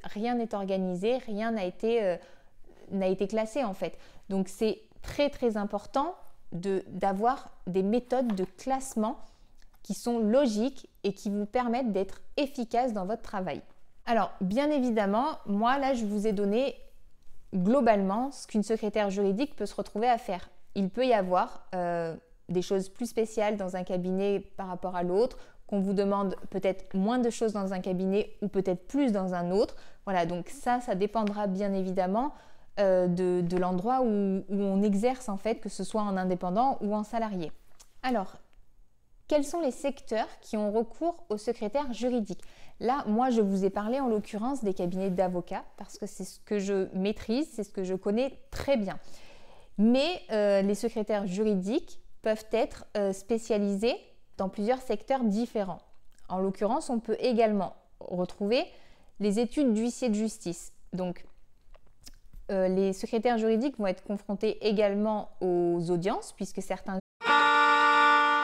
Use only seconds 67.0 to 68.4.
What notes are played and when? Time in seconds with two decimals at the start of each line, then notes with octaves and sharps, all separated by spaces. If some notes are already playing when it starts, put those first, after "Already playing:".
67.22 D4 A#4